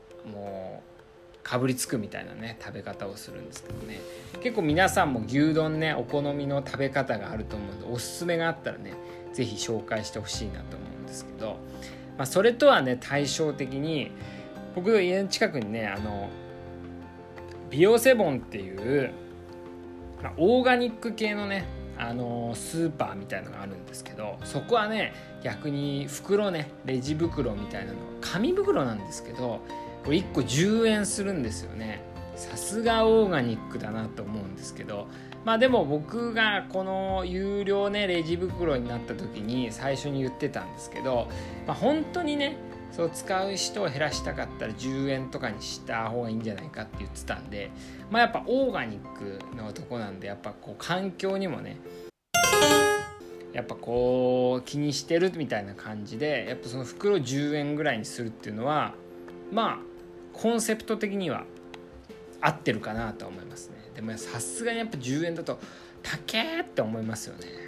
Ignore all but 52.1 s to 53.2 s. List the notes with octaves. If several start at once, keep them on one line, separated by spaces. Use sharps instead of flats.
F5
C5
G#4
D4
G#4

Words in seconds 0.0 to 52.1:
もうかぶりつくみたいなね食べ方をするんですけどね。結構皆さんも牛丼ねお好みの食べ方があると思うんでおすすめがあったらね是非紹介してほしいなと思うんですけど、まあ、それとはね対照的に僕の家の近くにねあの美容セボンっていう、まあ、オーガニック系のねあのスーパーみたいのがあるんですけどそこはね逆に袋ねレジ袋みたいなの紙袋なんですけど これ1個10円するんですよね。さすがオーガニックだなと思うんですけどまあでも僕がこの有料ねレジ袋になった時に最初に言ってたんですけど、まあ、本当にね そう使う人を減らしたかったら10円とかにした方がいいんじゃないかって言ってたんで まあやっぱオーガニックのとこなんでやっぱこう環境にもね